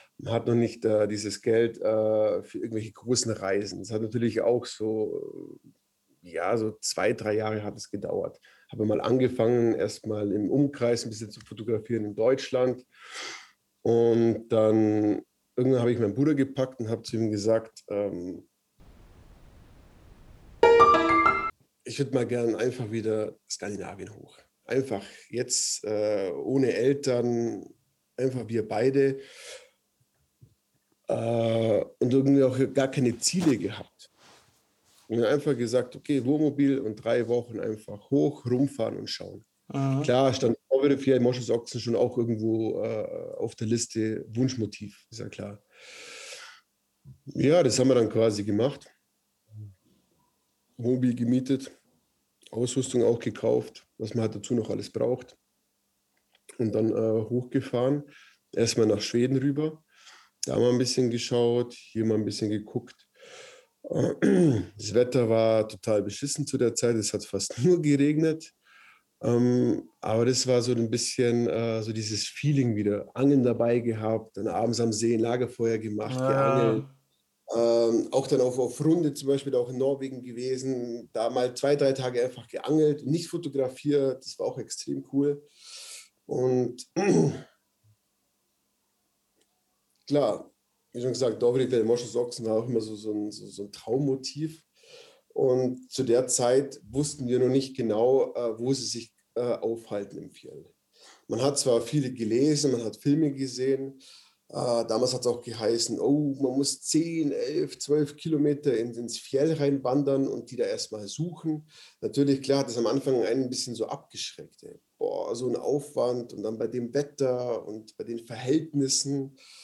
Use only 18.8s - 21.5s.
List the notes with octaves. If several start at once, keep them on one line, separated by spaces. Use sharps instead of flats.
A#4
D6
E4
C7
E6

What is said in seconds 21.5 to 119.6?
ich würde mal gerne einfach wieder Skandinavien hoch. Einfach jetzt äh, ohne Eltern, einfach wir beide äh, und irgendwie auch gar keine Ziele gehabt. Und einfach gesagt, okay, Wohnmobil und drei Wochen einfach hoch, rumfahren und schauen. Mhm. Klar, stand Overify Moschus Ochsen schon auch irgendwo äh, auf der Liste Wunschmotiv, ist ja klar. Ja, das haben wir dann quasi gemacht. Mobil gemietet, Ausrüstung auch gekauft, was man halt dazu noch alles braucht. Und dann äh, hochgefahren, erstmal nach Schweden rüber, da wir ein bisschen geschaut, hier mal ein bisschen geguckt. Das Wetter war total beschissen zu der Zeit, es hat fast nur geregnet. Ähm, aber das war so ein bisschen äh, so dieses Feeling wieder. Angeln dabei gehabt, dann abends am See ein Lagerfeuer gemacht, ja. geangelt. Ähm, auch dann auf, auf Runde zum Beispiel auch in Norwegen gewesen, da mal zwei, drei Tage einfach geangelt, nicht fotografiert, das war auch extrem cool. Und klar, wie schon gesagt, Dovrik der Moschus-Ochsen war auch immer so, so, ein, so, so ein Traummotiv. Und zu der Zeit wussten wir noch nicht genau, äh, wo sie sich äh, aufhalten im Fjell. Man hat zwar viele gelesen, man hat Filme gesehen, äh, damals hat es auch geheißen, oh, man muss 10, 11, 12 Kilometer in, ins Fjell reinwandern und die da erstmal suchen. Natürlich, klar, hat es am Anfang einen ein bisschen so abgeschreckt. Ey. Boah, so ein Aufwand und dann bei dem Wetter und bei den Verhältnissen